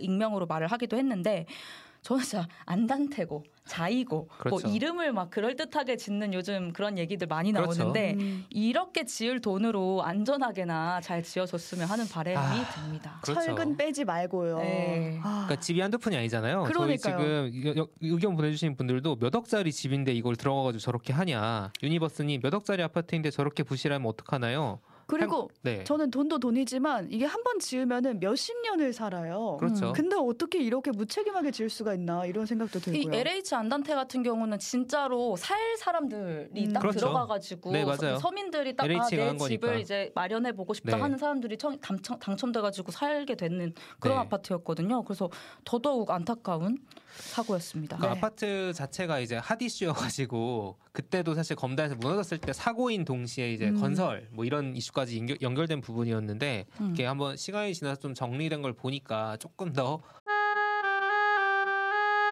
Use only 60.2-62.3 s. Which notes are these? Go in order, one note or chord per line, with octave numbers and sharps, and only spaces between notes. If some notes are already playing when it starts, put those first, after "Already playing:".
G#4
G#4
G4
G4
G#4
G4
G4
G#4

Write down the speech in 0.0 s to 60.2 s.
익명으로 말을 하기도 했는데 저는 진짜 안단테고 자이고 뭐 그렇죠. 뭐 이름을 막 그럴듯하게 짓는 요즘 그런 얘기들 많이 그렇죠. 나오는데 그렇죠. 음. 이렇게 지을 돈으로 안전하게나 잘 지어줬으면 하는 바람이 아, 듭니다. 그렇죠. 철근 빼지 말고요. 네. 아. 그러니까 집이 한두 푼이 아니잖아요. 그러니까요. 저희 지금 의견 보내주신 분들도 몇 억짜리 집인데 이걸 들어가가지고 저렇게 하냐. 유니버스님 몇 억짜리 아파트인데 저렇게 부실하면 어떡하나요? 그리고 네. 저는 돈도 돈이지만 이게 한 번 지으면은 몇십 년을 살아요. 그렇죠. 음. 근데 어떻게 이렇게 무책임하게 지을 수가 있나 이런 생각도 들고요. 이 LH 안단테 같은 경우는 진짜로 살 사람들이 음. 딱 그렇죠. 들어가가지고 네, 서민들이 딱 아, 내 집을 이제 마련해 보고 싶다 네. 하는 사람들이 당첨, 당첨돼가지고 살게 되는 그런 네. 아파트였거든요. 그래서 더더욱 안타까운 사고였습니다. 그 아파트 자체가 이제 핫 이슈여가지고 그때도 사실 검단에서 무너졌을 때 사고인 동시에 이제 음. 건설 뭐 이런 이슈가 까지 연결, 된 부분이었는데 음. 이게 한번 시간이 지나서 좀 정리된 걸 보니까 조금 더